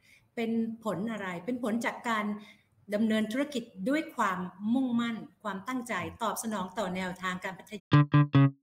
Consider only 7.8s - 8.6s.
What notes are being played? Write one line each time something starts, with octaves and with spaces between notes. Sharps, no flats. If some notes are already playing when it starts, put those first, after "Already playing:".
D3
D3
C#3